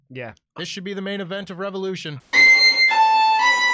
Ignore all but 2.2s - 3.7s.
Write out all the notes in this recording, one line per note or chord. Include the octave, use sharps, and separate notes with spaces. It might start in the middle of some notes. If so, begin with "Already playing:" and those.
C7
A5
B5